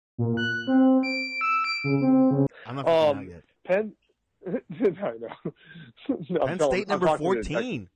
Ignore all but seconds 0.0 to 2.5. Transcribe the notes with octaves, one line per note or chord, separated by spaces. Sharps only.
A#2
F#6
C4
D7
E6
D7
C#3
C4
C#3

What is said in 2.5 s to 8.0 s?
I'm not freaking um, out yet. Penn. no, no. Penn State number fourteen.